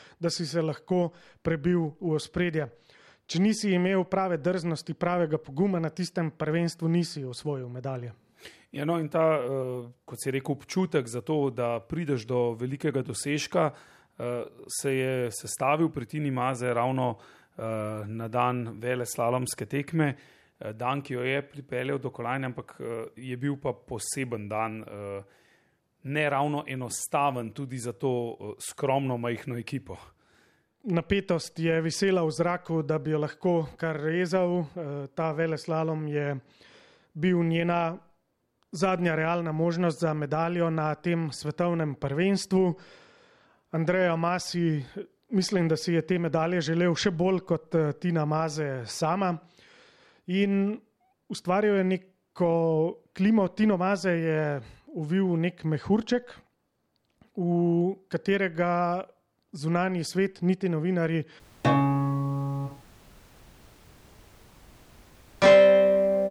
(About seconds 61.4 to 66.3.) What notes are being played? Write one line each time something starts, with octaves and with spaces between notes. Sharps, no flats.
C#3
G3 C4 C5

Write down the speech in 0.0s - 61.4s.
da si se lahko prebil v ospredje. Če nisi imel prave drznosti, pravega poguma na tistem prvenstvu, nisi osvojil medalje. Ja, no, in ta, uh, kot si rekel, občutek za to, da prideš do velikega dosežka, se je sestavil pri Tini Maze ravno uh, na dan vele slalomske tekme. Eh, dan, ki jo je pripeljal do kolajne, ampak eh, je bil pa poseben dan, eh, ne ravno enostaven, tudi za to skromno, majhno ekipo. Napetost je visela v zraku, da bi jo lahko kar rezal. Ta veleslalom je bil njena zadnja realna možnost za medaljo na tem svetovnem prvenstvu. Andreja Masi, mislim, da si je te medalje želel še bolj kot Tina Maze sama in ustvaril je neko klimo. Tino Maze je uvil nek mehurček, v katerega zunani svet, niti novinari,